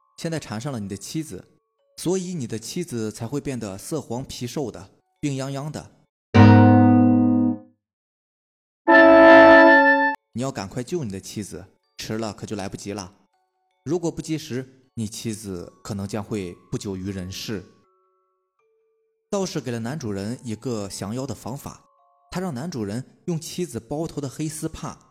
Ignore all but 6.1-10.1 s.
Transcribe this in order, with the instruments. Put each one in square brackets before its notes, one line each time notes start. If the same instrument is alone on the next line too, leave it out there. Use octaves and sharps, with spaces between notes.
[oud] G#2 B3 A#4
[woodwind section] C#4 A5 [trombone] E4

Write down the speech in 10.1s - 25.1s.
你要赶快救你的妻子，迟了可就来不及了。如果不及时，”你妻子可能将会不久于人世。道士给了男主人一个降妖的方法，他让男主人用妻子包头的黑丝帕